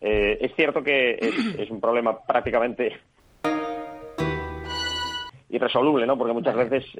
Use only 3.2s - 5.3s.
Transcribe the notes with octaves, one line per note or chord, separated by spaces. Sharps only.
D#4 A#4 C#5 D#5 F5
D#2 E4 F#4 G4 B4
B5 F#6 B6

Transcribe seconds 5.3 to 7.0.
irresoluble, ¿no? porque muchas veces